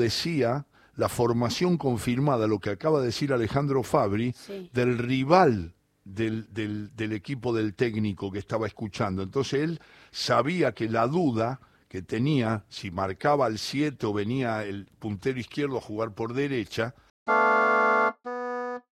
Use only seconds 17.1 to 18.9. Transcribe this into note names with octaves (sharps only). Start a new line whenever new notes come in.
A3 B3 D4 F5
B3